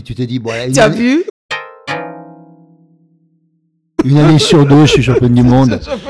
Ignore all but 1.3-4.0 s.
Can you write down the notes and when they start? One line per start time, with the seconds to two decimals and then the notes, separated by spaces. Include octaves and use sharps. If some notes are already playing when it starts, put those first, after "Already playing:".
1.51 A4 A#4 C5 D#5 G5 G#5
1.87 E3 F3 C#4 D#4 F4 D5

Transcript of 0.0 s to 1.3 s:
Tu t'es dit, bon, une, année, vu?